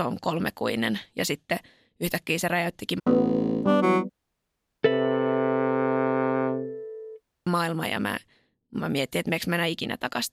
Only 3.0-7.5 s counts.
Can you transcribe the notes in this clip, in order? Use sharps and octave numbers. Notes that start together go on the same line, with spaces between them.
A1 B3
G3 B3 D4
E3 F#3
C3 A4 B4 E5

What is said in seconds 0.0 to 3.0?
se on kolmekuinen. Ja sitten yhtäkkiä se räjäyttikin